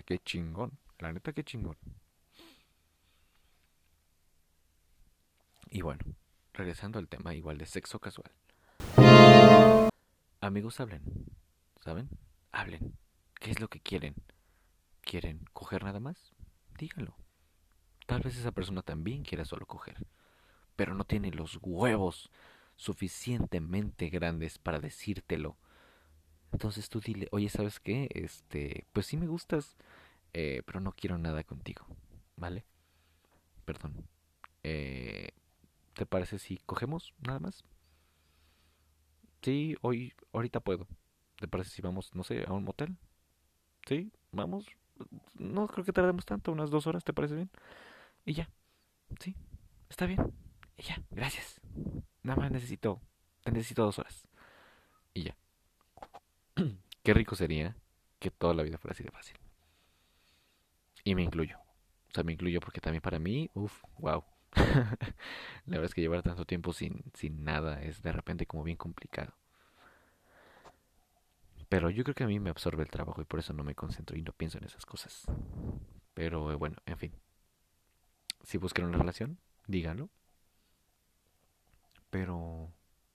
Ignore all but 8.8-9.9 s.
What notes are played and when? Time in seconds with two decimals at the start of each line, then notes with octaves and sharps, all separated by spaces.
8.98 G#2 C3 A3 F4 D#5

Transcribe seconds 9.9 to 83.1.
Amigos, hablen. ¿Saben? Hablen. ¿Qué es lo que quieren? ¿Quieren coger nada más? Díganlo. Tal vez esa persona también quiera solo coger pero no tiene los huevos suficientemente grandes para decírtelo. Entonces tú dile, oye, ¿sabes qué? Este, pues sí me gustas, eh, pero no quiero nada contigo, ¿vale? Perdón. Eh, ¿Te parece si cogemos nada más? Sí, hoy, ahorita puedo. ¿Te parece si vamos, no sé, a un motel? Sí, vamos. No creo que tardemos tanto, unas dos horas, ¿te parece bien? Y ya. Sí, está bien. Y ya, gracias. Nada más necesito, necesito dos horas. Y ya. Qué rico sería que toda la vida fuera así de fácil. Y me incluyo. O sea, me incluyo porque también para mí, uff, wow. la verdad es que llevar tanto tiempo sin, sin nada es de repente como bien complicado. Pero yo creo que a mí me absorbe el trabajo y por eso no me concentro y no pienso en esas cosas. Pero bueno, en fin. Si buscan una relación, díganlo. Pero